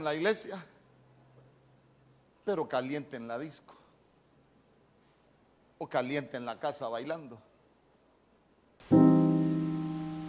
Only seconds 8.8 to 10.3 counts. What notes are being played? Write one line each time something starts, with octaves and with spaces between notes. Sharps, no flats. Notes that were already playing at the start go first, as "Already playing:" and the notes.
E3 G3 C4 D#4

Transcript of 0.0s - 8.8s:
en la iglesia, pero caliente en la disco. O caliente en la casa bailando.